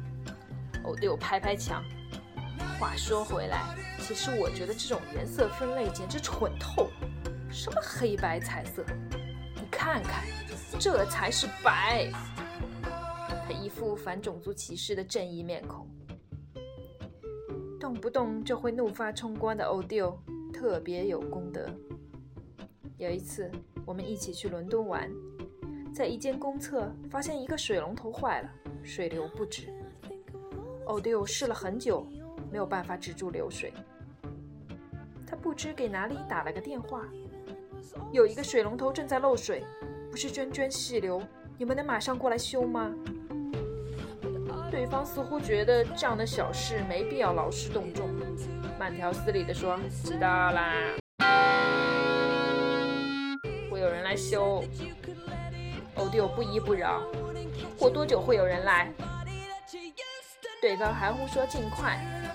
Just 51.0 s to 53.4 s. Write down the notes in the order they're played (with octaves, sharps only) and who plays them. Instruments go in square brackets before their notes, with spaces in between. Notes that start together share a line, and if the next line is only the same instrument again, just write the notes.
[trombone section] E2 C#3 B4 [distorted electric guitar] C#4 C6 [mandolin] G4 [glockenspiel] F6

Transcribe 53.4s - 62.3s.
会有人来修。”欧迪欧不依不饶：“过多久会有人来？”对方含糊说：“尽快。”